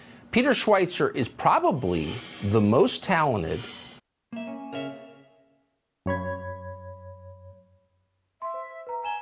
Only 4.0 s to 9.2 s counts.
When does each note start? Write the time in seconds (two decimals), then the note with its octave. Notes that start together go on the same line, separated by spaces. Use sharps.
4.32 A#3 E5
4.47 C#4
4.73 C#3 A#4 C#5 E5
6.06 F#2 C#5 B5 G#6
8.42 E5 C6
8.54 C5
8.87 B4 A#5
9.04 G#5 A#5 E7 G7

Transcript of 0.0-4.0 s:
Peter Schweizer is probably the most talented